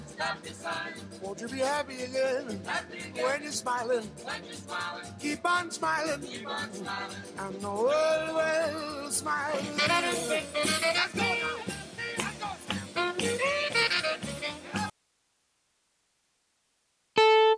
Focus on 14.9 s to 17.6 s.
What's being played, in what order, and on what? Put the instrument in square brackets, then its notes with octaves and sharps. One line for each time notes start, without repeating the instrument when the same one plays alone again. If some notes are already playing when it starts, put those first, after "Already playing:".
[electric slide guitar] A4